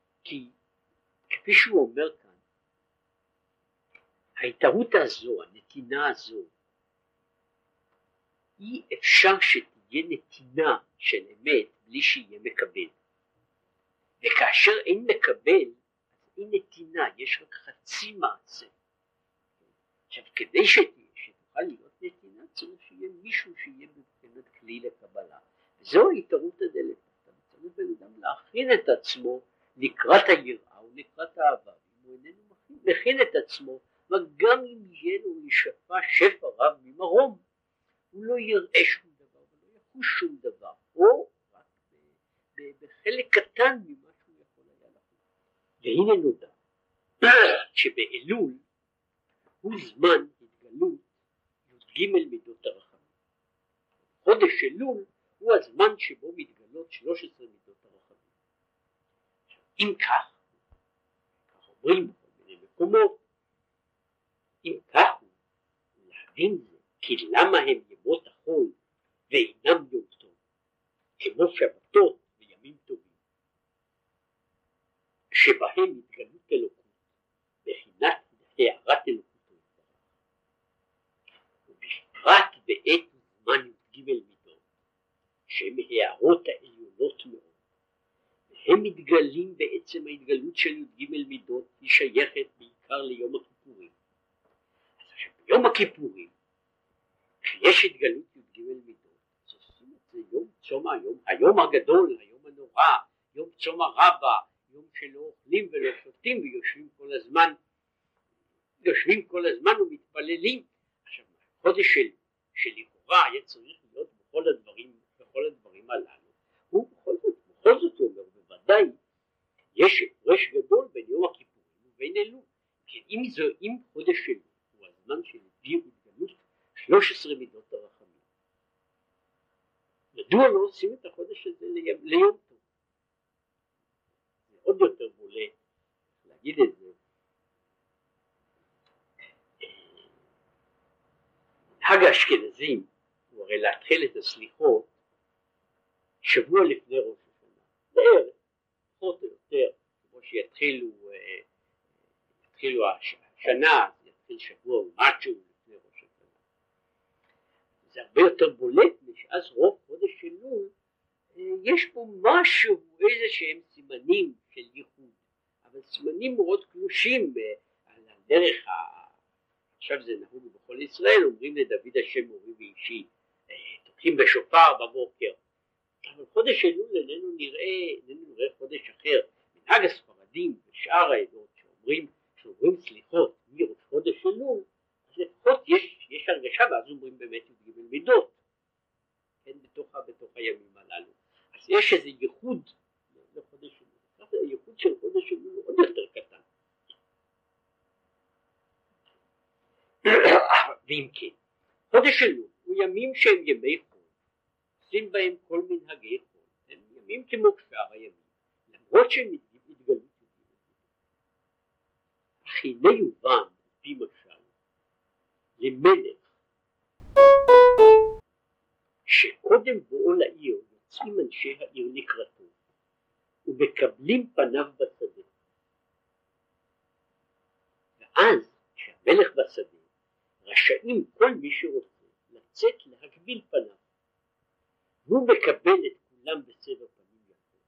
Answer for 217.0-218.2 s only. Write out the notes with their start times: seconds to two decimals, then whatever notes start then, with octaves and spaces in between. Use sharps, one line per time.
217.17 C#5
217.49 B4
217.78 A4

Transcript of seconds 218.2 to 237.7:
שקודם בואו לעיר יוצאים אנשי העיר לקראתו ומקבלים פניו בשדה ואז כשהמלך בשדה רשאים כל מי שרוצה לצאת להגביל פניו הוא מקבל את כולם בסבר פנים יפות,